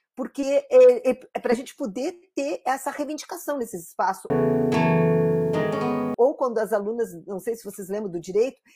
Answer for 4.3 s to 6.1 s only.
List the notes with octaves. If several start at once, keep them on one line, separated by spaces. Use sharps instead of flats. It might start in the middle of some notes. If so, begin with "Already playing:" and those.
Already playing: E2 C#3 E3 A3 F#4
F#2 E3 A3
G#2 D#3 G#3 D#4
C#4
B3